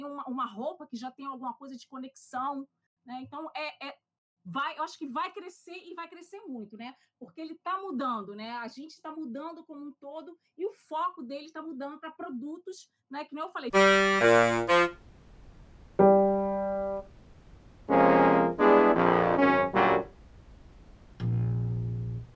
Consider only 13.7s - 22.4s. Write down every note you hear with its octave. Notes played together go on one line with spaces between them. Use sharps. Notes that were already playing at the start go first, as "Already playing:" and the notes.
G3
A#2
F3
G3
F2 C3 F3 G#3 A#3 C#4
G3 G#3 B3 D4 E4 G#4
A#1 F2
G#1 F#2 C#4
F#2 A#2 D3 F#3 G3
F1 A#1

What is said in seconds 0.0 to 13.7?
uma, uma, roupa que já tem alguma coisa de conexão, né? Então é, é vai, eu acho que vai crescer e vai crescer muito, né? Porque ele está mudando, né? A gente está mudando como um todo e o foco dele está mudando para produtos, né? Que nem eu falei,